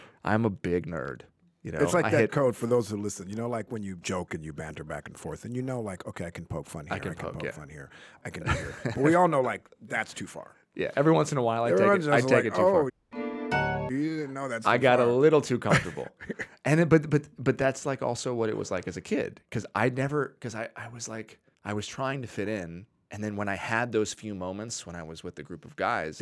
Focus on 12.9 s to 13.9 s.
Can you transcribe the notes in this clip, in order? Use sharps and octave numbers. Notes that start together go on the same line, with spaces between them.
A#3 B3 D4 E4 A4
D1 G4 C#5 D#5 F#5 A5 A#5 E7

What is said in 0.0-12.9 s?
I'm a big nerd, you know. It's like I that hit- code for those who listen. You know, like when you joke and you banter back and forth, and you know, like, okay, I can poke fun here, I can can, poke, poke, yeah. fun here, I can do here. But we all know, like, that's too far. Yeah, every once in a while I take it I take like, it too oh, far.